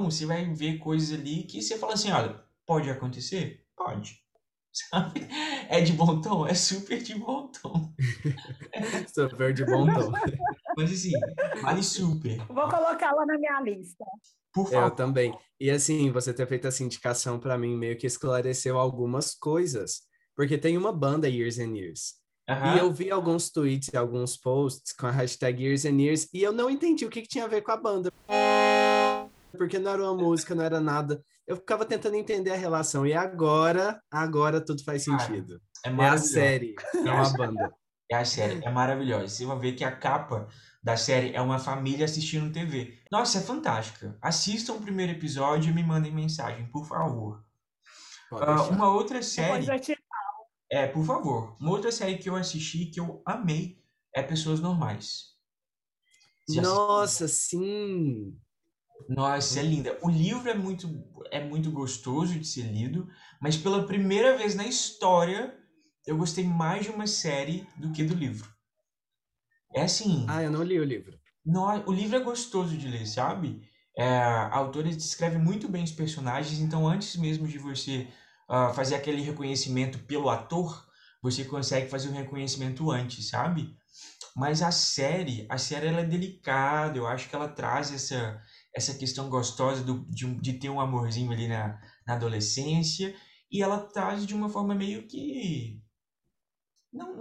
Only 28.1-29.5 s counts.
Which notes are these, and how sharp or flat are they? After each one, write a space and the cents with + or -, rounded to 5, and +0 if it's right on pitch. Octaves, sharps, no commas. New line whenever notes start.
G#3 +10 C4 +0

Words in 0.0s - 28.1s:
você vai ver coisas ali que você fala assim, olha, pode acontecer? Pode. Sabe? É de bom tom? É super de bom tom. super de bom tom. Mas assim, vale super. Vou colocá-la na minha lista. Por favor. Eu também. E assim, você ter feito essa indicação para mim meio que esclareceu algumas coisas. Porque tem uma banda Years and Years. Uhum. E eu vi alguns tweets e alguns posts com a hashtag Years and Years e eu não entendi o que, que, tinha a ver com a banda,